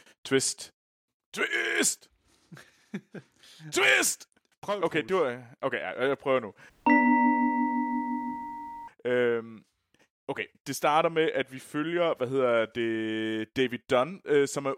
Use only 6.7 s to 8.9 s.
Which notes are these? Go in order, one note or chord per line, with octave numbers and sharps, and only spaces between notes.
B3 D4 A#5 B6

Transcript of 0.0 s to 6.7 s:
Twist. Twist! Twist! Prøv, Okay, var... Okay, jeg, jeg prøver nu.